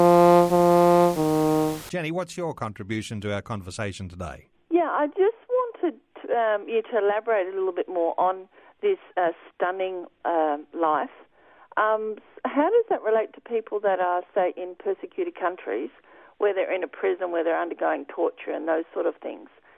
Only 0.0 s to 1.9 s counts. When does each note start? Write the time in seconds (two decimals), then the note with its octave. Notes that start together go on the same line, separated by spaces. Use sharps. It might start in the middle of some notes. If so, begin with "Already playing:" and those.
Already playing: F3
0.52 F3
1.17 D#3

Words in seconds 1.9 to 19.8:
Jenny, what's your contribution to our conversation today? Yeah, I just wanted um, you to elaborate a little bit more on this uh, stunning uh, life. Um, how does that relate to people that are, say, in persecuted countries, where they're in a prison, where they're undergoing torture and those sort of things?